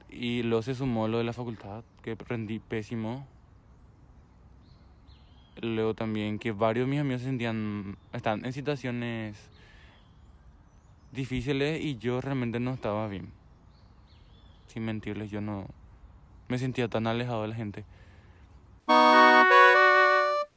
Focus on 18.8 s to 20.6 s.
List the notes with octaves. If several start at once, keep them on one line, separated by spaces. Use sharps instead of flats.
B3 D#4 C#6
F#4
B4 C#5
D5